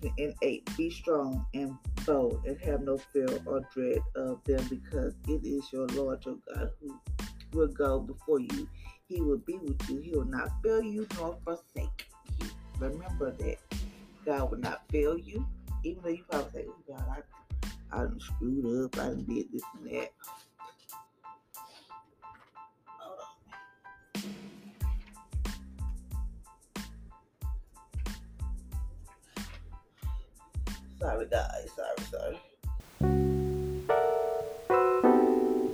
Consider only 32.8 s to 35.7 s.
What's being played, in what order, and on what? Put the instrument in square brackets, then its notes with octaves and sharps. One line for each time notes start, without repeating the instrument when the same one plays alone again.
[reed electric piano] C#2 F#4
A4 A#4 D5 E5 F#5
F#4 B4 C5 C6 E6
B3 C4 D#4 F#4 G4 A4